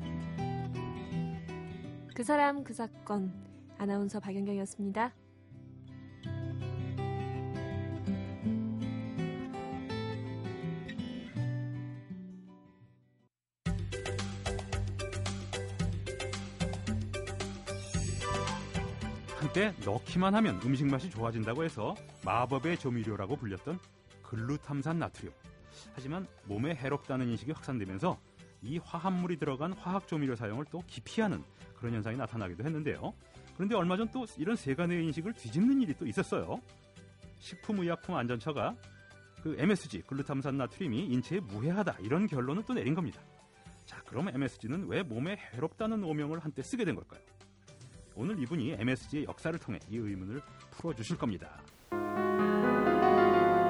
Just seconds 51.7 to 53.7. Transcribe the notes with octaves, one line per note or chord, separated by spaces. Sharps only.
G#2 F4
G#3 F#4
F3 G#3 G#4
G#1 B3 B4
G#2 F4 F5
F#4 F#5
G#3
F4 F5
F3 F4 F5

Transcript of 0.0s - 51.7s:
그 사람 그 사건 아나운서 박연경이었습니다. 때 넣기만 하면 음식 맛이 좋아진다고 해서 마법의 조미료라고 불렸던 글루탐산 나트륨. 하지만 몸에 해롭다는 인식이 확산되면서 이 화합물이 들어간 화학 조미료 사용을 또 기피하는 그런 현상이 나타나기도 했는데요. 그런데 얼마 전 또 이런 세간의 인식을 뒤집는 일이 또 있었어요. 식품의약품안전처가 그 MSG 글루탐산 나트륨이 인체에 무해하다 이런 결론을 또 내린 겁니다. 자, 그럼 MSG는 왜 몸에 해롭다는 오명을 한때 쓰게 된 걸까요? 오늘 이분이 MSG의 역사를 통해 이 의문을 풀어주실 겁니다.